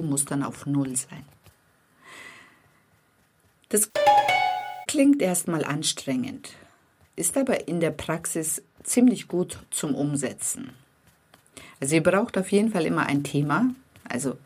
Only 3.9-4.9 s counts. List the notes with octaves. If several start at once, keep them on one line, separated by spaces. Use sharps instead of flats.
D5
G#5
G#5
F#5